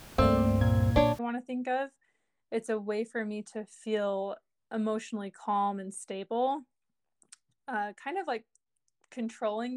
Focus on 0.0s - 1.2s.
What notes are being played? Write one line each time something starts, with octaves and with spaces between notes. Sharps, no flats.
C#2 G2 A3 A#3 C4 D5
A#2 G#6
D3 D4 C#5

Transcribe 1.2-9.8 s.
want to think of. It's a way for me to feel emotionally calm and stable, uh, kind of like controlling